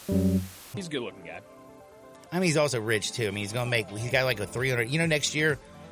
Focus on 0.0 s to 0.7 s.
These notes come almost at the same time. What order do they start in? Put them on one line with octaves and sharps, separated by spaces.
G3 F#2 F#3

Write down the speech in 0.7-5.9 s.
He's a good looking guy. I mean, he's also rich too. I mean, he's going to make, he's got like a 300, you know, next year,